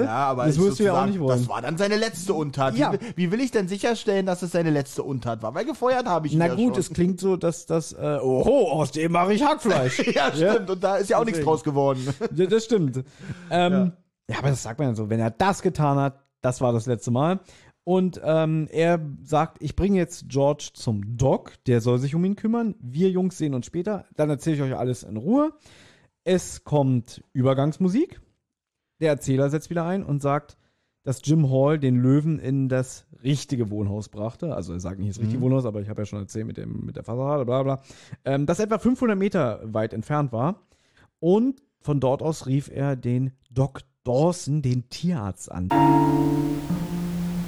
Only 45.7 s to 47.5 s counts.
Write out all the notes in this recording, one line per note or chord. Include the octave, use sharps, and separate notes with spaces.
D3 C#4 E4 F5 A#5
F3